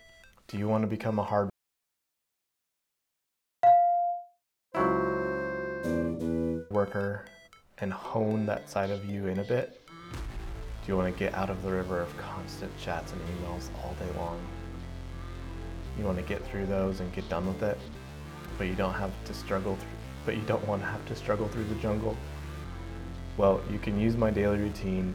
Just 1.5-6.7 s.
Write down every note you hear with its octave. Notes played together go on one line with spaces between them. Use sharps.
F5
C#2 F#3 E4 F#4 C5
E2 D5
E2 B4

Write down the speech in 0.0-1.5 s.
Do you want to become a hard